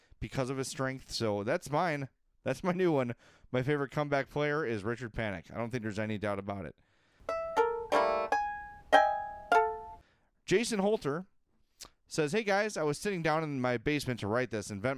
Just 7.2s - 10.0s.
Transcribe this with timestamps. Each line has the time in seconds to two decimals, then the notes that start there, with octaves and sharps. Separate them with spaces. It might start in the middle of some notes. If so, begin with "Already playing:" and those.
7.29 E5
7.57 A4 A#4
7.92 G3 A3 A#3 E4
8.32 G#5
8.93 D#5 E5 G5 G#5
9.52 A4 F5